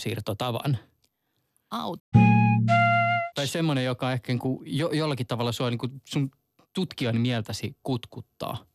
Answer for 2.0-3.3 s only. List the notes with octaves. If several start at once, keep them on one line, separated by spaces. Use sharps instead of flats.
A#2 F#3 A3 G#5
F5